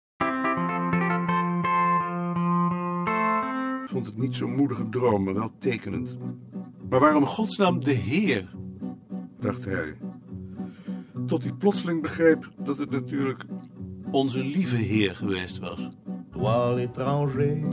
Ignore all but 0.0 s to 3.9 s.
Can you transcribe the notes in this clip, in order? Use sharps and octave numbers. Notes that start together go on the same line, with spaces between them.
C4 E4 G4
E4 G4
F3
F4 A4
F3 A4
G4
F4 A4
F3 A4 C5
F3 A4 C5
F3
F3
F3
A3 A4 C5
C4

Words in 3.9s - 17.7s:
vond het niet zo'n moedige droom, maar wel tekenend. Maar waarom godsnaam de Heer? dacht hij. Tot hij plotseling begreep dat het natuurlijk onze lieve Heer geweest was. Toi l'étranger,